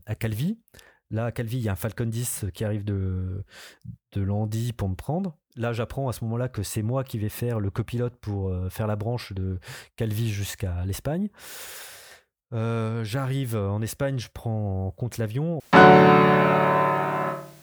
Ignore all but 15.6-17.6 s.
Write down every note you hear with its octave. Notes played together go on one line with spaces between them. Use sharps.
A1 F#2 D3 F#4 F#6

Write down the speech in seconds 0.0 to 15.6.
Calvi. Là, à Calvi, il y a un Falcon 10 qui arrive de, de Landy pour me prendre. Là, j'apprends à ce moment-là que c'est moi qui vais faire le copilote pour euh, faire la branche de Calvi jusqu'à l'Espagne. Euh, J'arrive en Espagne, je prends en compte l'avion.